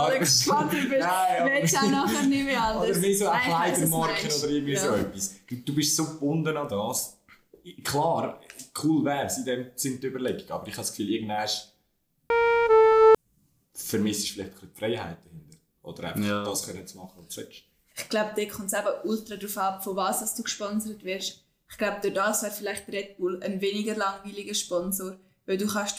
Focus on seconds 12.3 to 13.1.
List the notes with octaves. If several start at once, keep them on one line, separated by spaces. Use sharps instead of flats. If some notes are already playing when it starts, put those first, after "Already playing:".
Already playing: A#4
A4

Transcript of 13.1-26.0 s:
vermisst du vielleicht ein die Freiheit dahinter. Oder einfach Ja. das können zu machen, was du willst. Ich glaube, da kommt es eben ultra darauf ab, von was dass du gesponsert wirst. Ich glaube, durch das wäre vielleicht Red Bull ein weniger langweiliger Sponsor, weil du kannst